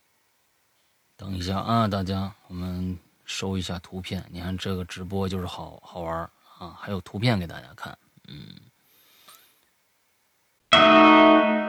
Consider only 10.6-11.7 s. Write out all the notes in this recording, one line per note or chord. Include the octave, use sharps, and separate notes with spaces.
A3 D#4 F#4 E5